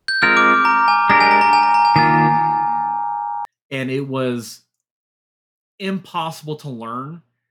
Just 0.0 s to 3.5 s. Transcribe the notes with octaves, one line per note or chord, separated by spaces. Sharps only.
G6
G#3 C4 F4 A#4 F6
D6
A#5
G#5
G#3 D4 G4 A#4 A#5
G#5
A#5
A#5
G#5
A#5
A#5
G#5
D#3 A#3 F4 G#5